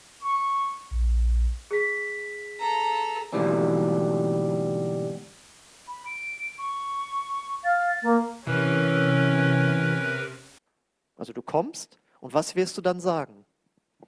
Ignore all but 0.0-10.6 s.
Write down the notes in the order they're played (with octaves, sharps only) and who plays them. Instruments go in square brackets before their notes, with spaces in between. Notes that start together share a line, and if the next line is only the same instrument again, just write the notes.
[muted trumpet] C#6
[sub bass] A#1
[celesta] G#4 B6
[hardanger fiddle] A4 A#5
[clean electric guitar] D2 G#2 B2 E3 G3 C4
[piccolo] B5
D7
C#6
[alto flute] F5 [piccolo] A6
[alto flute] A#3
[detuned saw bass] C3 [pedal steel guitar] E3 [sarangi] C#4 [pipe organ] A#4 B4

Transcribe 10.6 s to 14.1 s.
Also du kommst und was wirst du dann sagen?